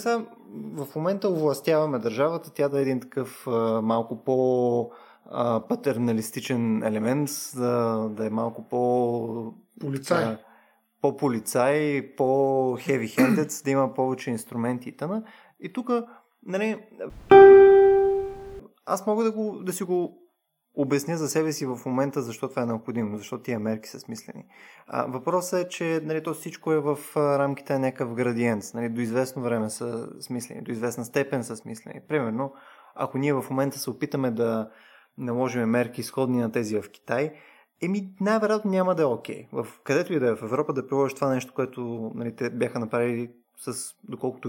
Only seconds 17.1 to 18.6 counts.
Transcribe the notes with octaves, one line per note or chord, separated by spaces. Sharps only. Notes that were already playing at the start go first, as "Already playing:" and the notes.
G4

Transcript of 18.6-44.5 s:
аз мога да, го, да си го обясня за себе си в момента защо това е необходимо, защо тия мерки са смислени. А, въпросът е, че нали, то всичко е в рамките на някакъв градиент. Нали, до известно време са смислени, до известна степен са смислени. Примерно, ако ние в момента се опитаме да наложим мерки сходни на тези в Китай, еми най-вероятно няма да е окей. Okay. Където и да е в Европа да приложиш това нещо, което нали, те бяха направили с, доколкото